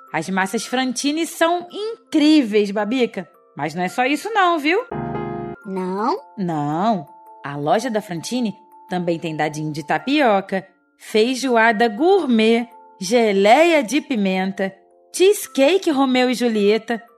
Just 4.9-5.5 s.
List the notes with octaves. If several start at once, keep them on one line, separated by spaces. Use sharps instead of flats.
C#2 C3 D#3 A#3 F4 G#4
F4 G#4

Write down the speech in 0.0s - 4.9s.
As massas Frantini são incríveis, Babica. Mas não é só isso não, viu?